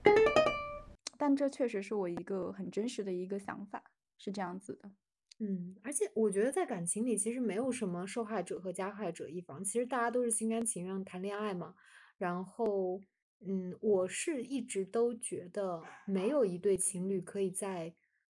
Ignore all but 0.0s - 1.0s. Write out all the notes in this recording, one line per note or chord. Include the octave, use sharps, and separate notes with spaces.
G#4
A4
D5
D#5
D5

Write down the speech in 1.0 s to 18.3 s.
但这确实是我一个很真实的一个想法，是这样子的。嗯，而且我觉得在感情里其实没有什么受害者和加害者一方，其实大家都是心甘情愿谈恋爱嘛。然后，嗯，我是一直都觉得没有一对情侣可以在，